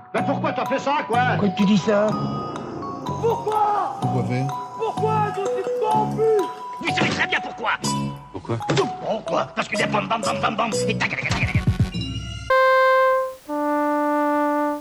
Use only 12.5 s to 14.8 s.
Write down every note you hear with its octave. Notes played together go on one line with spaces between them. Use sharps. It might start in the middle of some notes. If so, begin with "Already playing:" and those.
Already playing: C5
D4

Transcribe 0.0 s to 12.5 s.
Bah pourquoi t'as fait ça, quoi? Pourquoi tu dis ça? Pourquoi? Faire? Tu savais très bien pourquoi. Pourquoi? Pourquoi? Parce que des bam bam bam bam bam et tac tac tac tac.